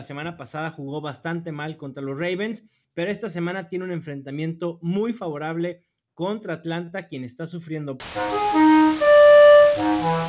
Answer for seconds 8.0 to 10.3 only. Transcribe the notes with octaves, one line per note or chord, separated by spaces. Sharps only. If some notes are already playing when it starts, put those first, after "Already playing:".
G#2
G#4
D#4
D5
G#2
E3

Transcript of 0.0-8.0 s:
semana pasada jugó bastante mal contra los Ravens, pero esta semana tiene un enfrentamiento muy favorable contra Atlanta, quien está sufriendo